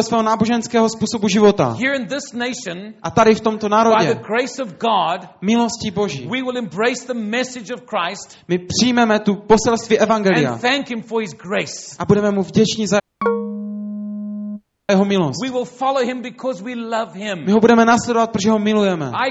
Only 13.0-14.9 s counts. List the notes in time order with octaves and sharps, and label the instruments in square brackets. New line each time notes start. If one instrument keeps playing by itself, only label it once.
[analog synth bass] G#3 [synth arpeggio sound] A#4 C#6